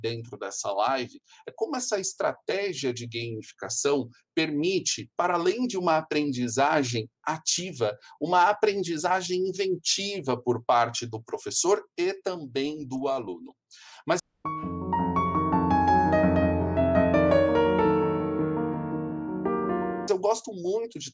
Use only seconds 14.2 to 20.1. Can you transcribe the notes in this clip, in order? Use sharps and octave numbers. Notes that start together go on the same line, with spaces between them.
D#3 C#6
F2
F#3
A#5
F2
C3 C#6
D#3 C#6
F2 A5
F2 G#5
F#3 G#5
D#3
D#5
F2
D#5
F2
C3
C3 E5
F2 D#5
D#3 D5
D#3 C#5
A#3
A#4
F#3
A4
D#3
D#3
D#3
D#3
A#3
D#3
D#3
D#3
F#3
A#3 G4
F#3
F4
A#3